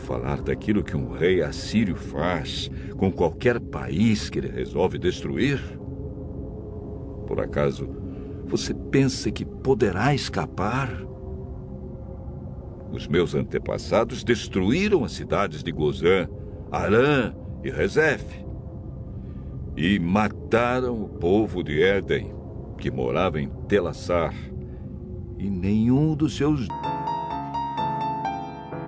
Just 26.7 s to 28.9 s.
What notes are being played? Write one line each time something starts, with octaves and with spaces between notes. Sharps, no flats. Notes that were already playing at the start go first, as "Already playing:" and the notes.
Already playing: D2 C#3 E3 A#5
C#3 E3 A5
A#5
C#2 A5
A#5
C#3 E3 A3 A5
A5
C#2 G5
C#3 E3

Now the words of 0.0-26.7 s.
falar daquilo que um rei assírio faz com qualquer país que ele resolve destruir? Por acaso, você pensa que poderá escapar? Os meus antepassados destruíram as cidades de Gozã, Arã e Rezef. E mataram o povo de Éden, que morava em Telassar, e nenhum dos seus